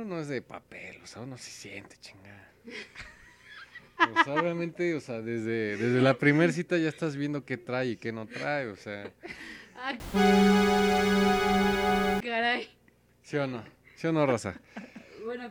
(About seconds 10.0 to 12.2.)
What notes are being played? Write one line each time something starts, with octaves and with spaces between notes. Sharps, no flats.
G3 G#4 F#5